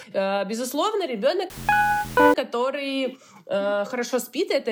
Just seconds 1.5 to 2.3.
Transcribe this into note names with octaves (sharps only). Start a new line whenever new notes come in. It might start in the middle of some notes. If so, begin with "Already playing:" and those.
F1
G#5 F#6
E1
D4 B4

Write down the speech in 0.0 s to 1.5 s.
Э, безусловно, ребенок,